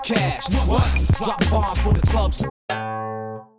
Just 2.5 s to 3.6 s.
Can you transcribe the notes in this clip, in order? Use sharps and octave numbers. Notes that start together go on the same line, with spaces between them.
A2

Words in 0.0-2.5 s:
cash. What? Drop bomb for the clubs to